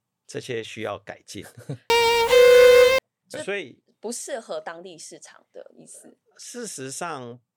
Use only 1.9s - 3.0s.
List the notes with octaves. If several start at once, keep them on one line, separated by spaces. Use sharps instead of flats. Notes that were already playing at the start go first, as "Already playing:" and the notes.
Already playing: A#4
B4 C5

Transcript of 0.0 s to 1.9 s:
这些需要改进。